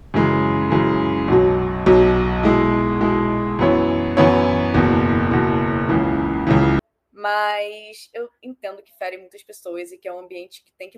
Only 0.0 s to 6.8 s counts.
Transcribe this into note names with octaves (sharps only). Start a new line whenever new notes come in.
F#2 C#3 E3 G#3
F#2 C#3 E3 G#3
B1 B2 F#3
B1 B2 F#3
B2 G#3 E4
B2 G#3 E4
F#2 E3 B3 E4 C#5
F#2 E3 B3 E4 C#5
F#1 E2 B2
F#1 E2 B2
C#2 C#3 E3
C#2 C#3 E3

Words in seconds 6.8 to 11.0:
mas eu entendo que fere muitas pessoas e que é um ambiente que tem que